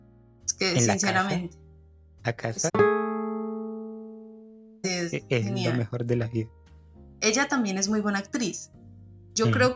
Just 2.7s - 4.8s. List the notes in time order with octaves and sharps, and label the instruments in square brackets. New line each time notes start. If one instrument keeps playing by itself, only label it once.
[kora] A3 G#4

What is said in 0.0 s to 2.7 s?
es que sinceramente. La casa,